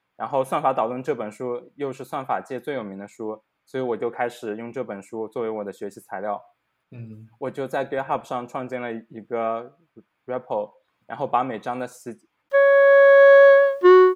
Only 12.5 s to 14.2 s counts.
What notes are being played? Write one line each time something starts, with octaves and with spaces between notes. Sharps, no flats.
C#5
F#4